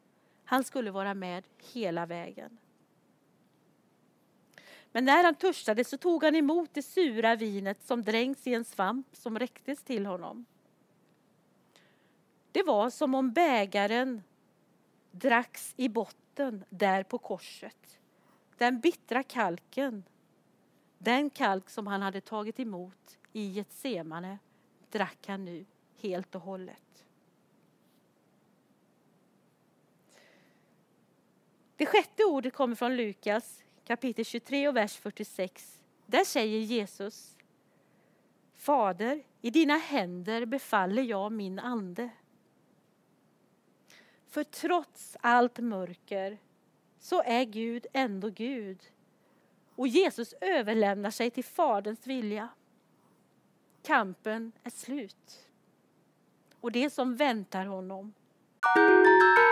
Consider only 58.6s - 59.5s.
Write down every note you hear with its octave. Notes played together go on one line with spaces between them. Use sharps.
F#5 A#5 D6 F#6
E4 G#4 G6
F#4
A#5 A6
A#5 E6 G6 G#6
A#4 A5 B5 F6 G6 C#7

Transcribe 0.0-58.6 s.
Han skulle vara med hela vägen. Men när han törstade så tog han emot det sura vinet som dränkts i en svamp som räcktes till honom. Det var som om bägaren dracks i botten där på korset. Den bittra kalken, den kalk som han hade tagit emot i Getsemane, drack han nu helt och hållet. Det sjätte ordet kommer från Lukas kapitel 23 och vers 46. Där säger Jesus Fader, i dina händer befaller jag min ande. För trots allt mörker så är Gud ändå Gud. Och Jesus överlämnar sig till Faderns vilja. Kampen är slut. Och det som väntar honom